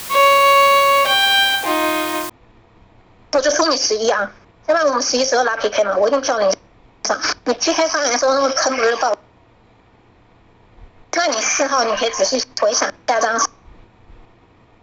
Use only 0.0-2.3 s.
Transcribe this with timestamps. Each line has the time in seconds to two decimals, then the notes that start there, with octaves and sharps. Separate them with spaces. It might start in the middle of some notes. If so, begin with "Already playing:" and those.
0.11 C#5
1.07 G5
1.65 D#4 F4